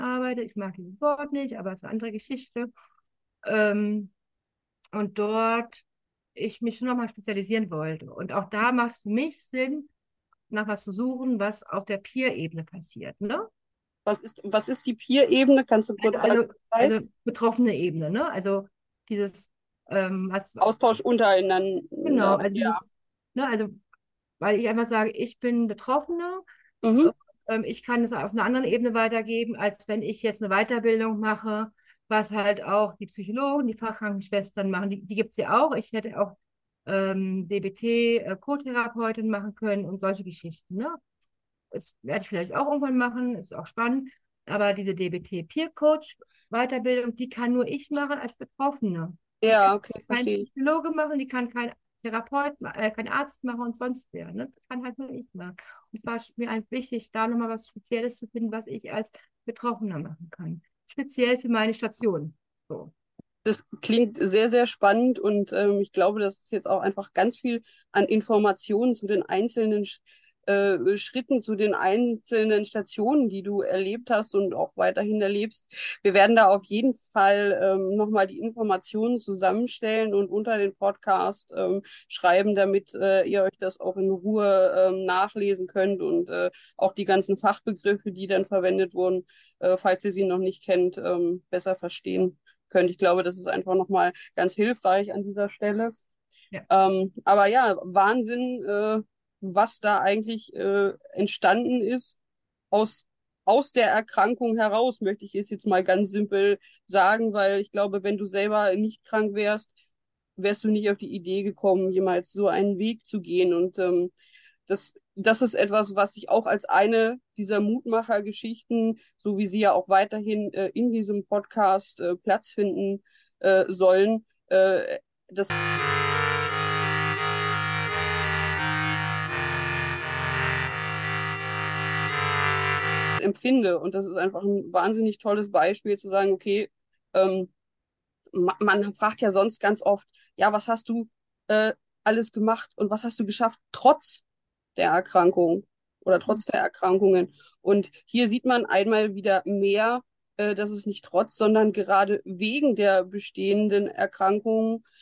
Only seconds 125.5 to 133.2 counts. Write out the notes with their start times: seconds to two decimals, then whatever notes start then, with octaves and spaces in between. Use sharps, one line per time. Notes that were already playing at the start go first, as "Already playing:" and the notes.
Already playing: G#2 D#3 F4
125.75 G2 D3 G#4
126.11 A#4
126.46 G#2 D#3 G#4
126.81 G4
127.16 G#2 D#3 G#4
127.51 A#4
127.86 F2 D#3 G#4
128.21 G4
128.56 G#2 D#3 D#4
129.26 F2 C3 D#3 F4
129.97 F2 C3 D#3
130.31 G4
130.66 G#2 D#3
131.01 G4
131.36 G#2 D#3
131.72 G4
132.06 G2 D3 G#4
132.43 G4
132.77 G#2 D#3 G4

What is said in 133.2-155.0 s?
empfinde. Und das ist einfach ein wahnsinnig tolles Beispiel zu sagen, okay, ähm, ma man fragt ja sonst ganz oft, ja, was hast du äh, alles gemacht und was hast du geschafft trotz der Erkrankung oder trotz der Erkrankungen? Und hier sieht man einmal wieder mehr, äh, dass es nicht trotz, sondern gerade wegen der bestehenden Erkrankungen,